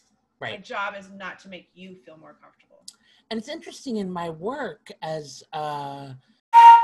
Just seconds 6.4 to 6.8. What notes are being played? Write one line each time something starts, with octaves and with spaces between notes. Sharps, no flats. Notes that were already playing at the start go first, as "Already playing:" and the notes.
A#5